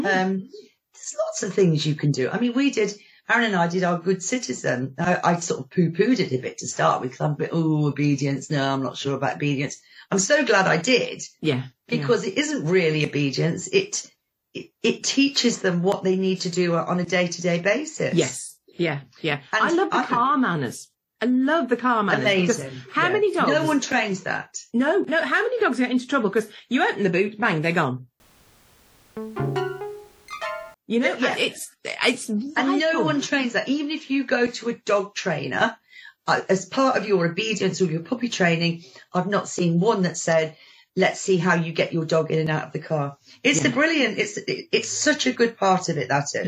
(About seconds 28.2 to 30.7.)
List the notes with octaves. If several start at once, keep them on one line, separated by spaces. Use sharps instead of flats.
A3
C#3 A3 D4 F4 G4
F#4 G4 B5 F6 F#6
G#4
D6 D#6 C7
D#5 E5 A5 C6 F6 C#7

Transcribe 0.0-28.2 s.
Um, there's lots of things you can do. I mean, we did. Arran and I did our good citizen. I, I sort of poo-pooed it a bit to start with I'm a bit, oh, obedience. No, I'm not sure about obedience. I'm so glad I did yeah. because it isn't really obedience. It, it it teaches them what they need to do on a day-to-day basis. Yes. Yeah. Yeah. And I love the I- car manners. I love the car manners. Amazing. How Yeah. many dogs? No one trains that. No, no. How many dogs get into trouble because you open the boot, bang, they're gone.